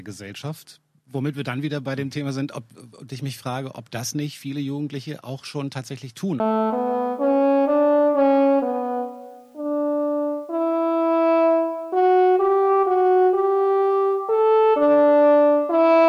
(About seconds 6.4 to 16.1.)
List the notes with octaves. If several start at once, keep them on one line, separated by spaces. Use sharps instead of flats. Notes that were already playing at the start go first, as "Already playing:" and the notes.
Already playing: A3
B3
C#4
D4
C#4
B3
D4
E4
F#4
G4
F#4
G4
A4
D4
E4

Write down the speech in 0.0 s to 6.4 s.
Gesellschaft womit wir dann wieder bei dem Thema sind, ob und ich mich frage, ob das nicht viele Jugendliche auch schon tatsächlich tun.